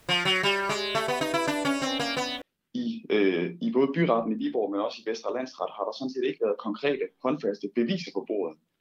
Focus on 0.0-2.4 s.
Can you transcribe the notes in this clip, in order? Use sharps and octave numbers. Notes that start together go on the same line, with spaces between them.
F3
F#3
G3
G#3
A3
B3
D#4
E4
D4
C#4
C4
A#3
B3